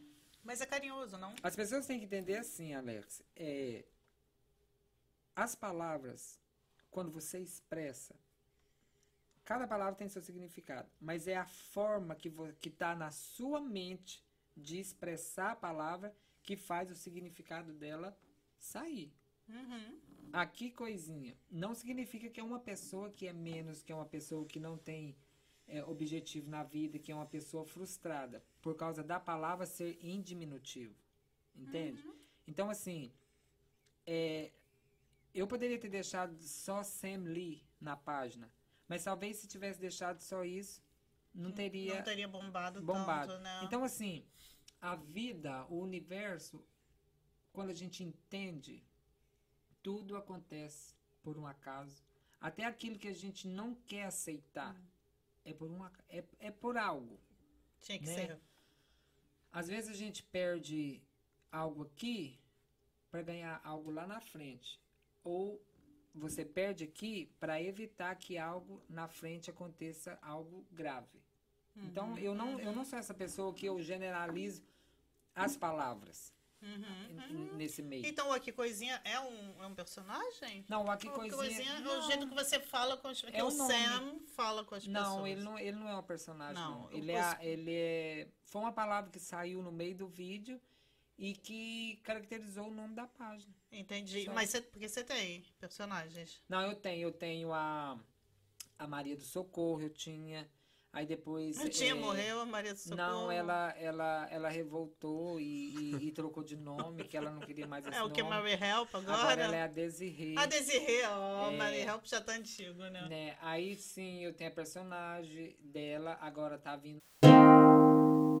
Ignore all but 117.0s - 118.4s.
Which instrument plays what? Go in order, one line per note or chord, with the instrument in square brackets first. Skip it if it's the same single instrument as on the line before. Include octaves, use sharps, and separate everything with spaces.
[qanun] D#3 A#3 C4